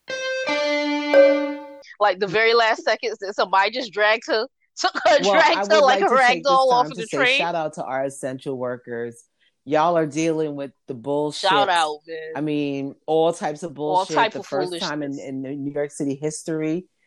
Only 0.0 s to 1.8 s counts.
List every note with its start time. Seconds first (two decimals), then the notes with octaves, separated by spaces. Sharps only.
0.10 C5
0.47 D4 D5
1.14 C#5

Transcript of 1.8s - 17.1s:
like the very last seconds that somebody just dragged her took her, well, dragged her like, like a rag doll off of the train. Shout out to our essential workers. Y'all are dealing with the bullshit. Shout out, man. I mean, all types of bullshit. Type the of first time in, in New York City history,